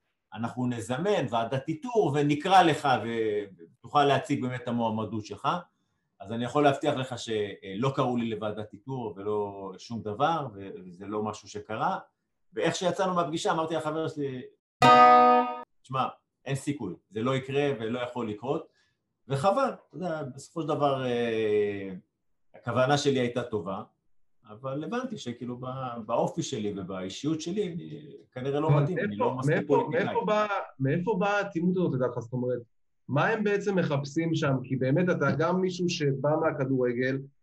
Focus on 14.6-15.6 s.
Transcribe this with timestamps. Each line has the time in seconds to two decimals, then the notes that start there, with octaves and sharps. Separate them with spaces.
14.82 B3 D#4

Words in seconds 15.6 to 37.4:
תשמע, אין סיכוי, זה לא יקרה ולא יכול לקרות, וחבל, אתה יודע, בסופו של דבר אה, הכוונה שלי הייתה טובה, אבל הבנתי שכאילו באופי שלי ובאישיות שלי, אני כנראה לא מתאים, אני לא מספיק פוליטיקאי. מאיפה באה האטימות הזאת, לדעתך? זאת אומרת, מה הם בעצם מחפשים שם? כי באמת אתה גם מישהו שבא מהכדורגל,